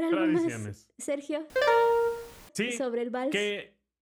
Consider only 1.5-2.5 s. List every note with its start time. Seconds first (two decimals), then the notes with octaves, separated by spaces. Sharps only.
1.56 C5
1.61 D5
1.67 A#4